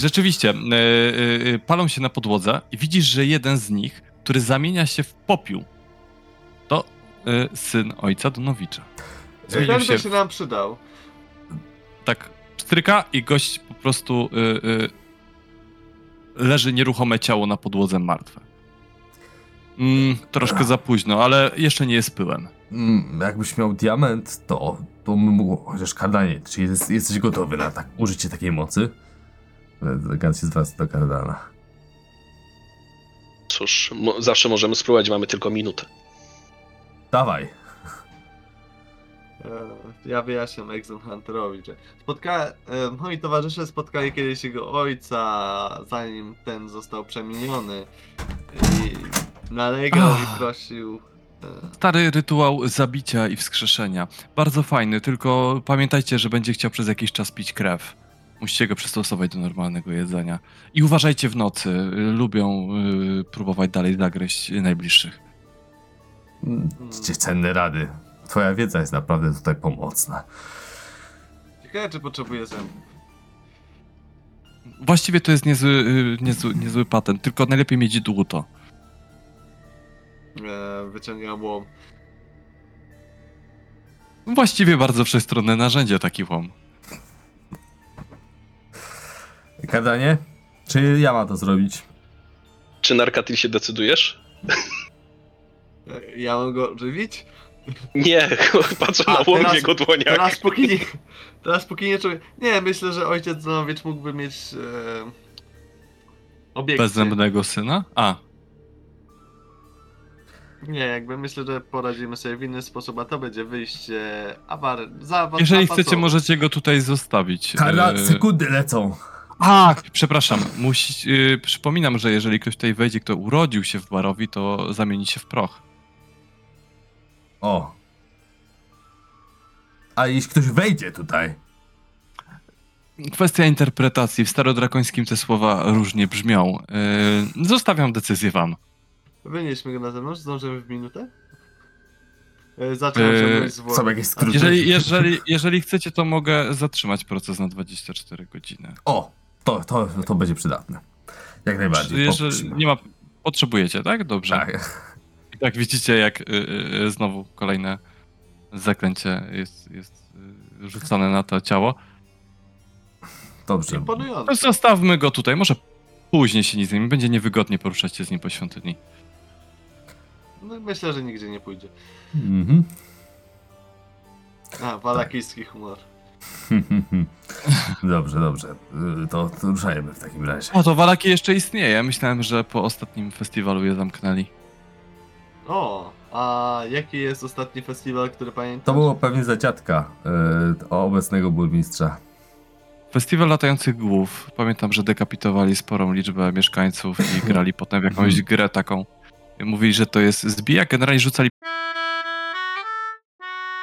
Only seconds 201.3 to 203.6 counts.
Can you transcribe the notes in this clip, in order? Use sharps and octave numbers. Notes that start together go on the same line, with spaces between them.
E4
E4
E4
F#4
G4
A4
F#4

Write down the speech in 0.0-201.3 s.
rzeczywiście, e, e, palą się na podłodze i widzisz, że jeden z nich, który zamienia się w popiół, to e, syn ojca Donowicza. Zmienił Ten się, by się nam przydał. Tak stryka i gość po prostu e, e, leży nieruchome ciało na podłodze martwe. Mm, troszkę za późno, ale jeszcze nie jest pyłem. Mm, jakbyś miał diament, to, to bym mógł, chociaż Kardanie, czy jest, jesteś gotowy na tak, użycie takiej mocy? Gant się zwraca do Kardana. Cóż, mo- zawsze możemy spróbować, mamy tylko minutę. Dawaj. E, Ja wyjaśniam Exon Hunterowi, że spotka... e, moi towarzysze spotkali kiedyś jego ojca, zanim ten został przemieniony. I nalegał i prosił. e, Stary rytuał zabicia i wskrzeszenia. Bardzo fajny, tylko pamiętajcie, że będzie chciał przez jakiś czas pić krew. Musicie go przystosować do normalnego jedzenia. I uważajcie w nocy. Lubią y, próbować dalej zagryźć najbliższych. Cenne rady. Twoja wiedza jest naprawdę tutaj pomocna. Ciekawe, czy potrzebuje zębów. Właściwie to jest niezły, y, niezły, niezły patent, tylko najlepiej mieć dłuto. E, wyciągam łom. Właściwie bardzo wszechstronne narzędzie taki łom. Kardanie? Czy ja mam to zrobić? Czy Narkatil się decydujesz? E, ja mam go żywić? Nie, patrzę A, na łom teraz- jego dłoniach. Teraz póki nie, teraz póki nie czuję. Nie, myślę, że ojciec Zanowicz mógłby mieć e, obiekcję. Bezzębnego syna? A, Nie, jakby myślę, że poradzimy sobie w inny sposób, a to będzie wyjście awar... za jeżeli chcecie, możecie go tutaj zostawić. Karda, Y, sekundy lecą. A, przepraszam. Musi, yy, przypominam, że jeżeli ktoś tutaj wejdzie, kto urodził się w Barowi, to zamieni się w proch. O. A jeśli ktoś wejdzie tutaj? Kwestia interpretacji. W starodrakońskim te słowa różnie brzmią. Yy, zostawiam decyzję wam. Wynieśmy go na zewnątrz, zdążymy w minutę? Zacząłem ciągnąć zwłoki. Są jakieś skróty? Jeżeli, jeżeli, jeżeli chcecie, to mogę zatrzymać proces na 24 godziny. O, to, to, to będzie przydatne. Jak najbardziej. Jeżeli nie ma. Potrzebujecie, tak? Dobrze. Tak. I tak widzicie, jak y, y, znowu kolejne zaklęcie jest, jest y, rzucane na to ciało. Dobrze. Imponujące. Zostawmy go tutaj, może później się nie z nim. Będzie niewygodnie poruszać się z nim po świątyni. No, myślę, że nigdzie nie pójdzie. Mhm. A, walakijski humor. Dobrze, dobrze. Y, To, to ruszajmy w takim razie. O, to Walaki jeszcze istnieje. Myślałem, że po ostatnim festiwalu je zamknęli. O, a jaki jest ostatni festiwal, który pamiętasz? To było pewnie za dziadka y, obecnego burmistrza. Festiwal latających głów. Pamiętam, że dekapitowali sporą liczbę mieszkańców i grali potem w jakąś grę taką. Mówili, że to jest zbijak. Generalnie rzucali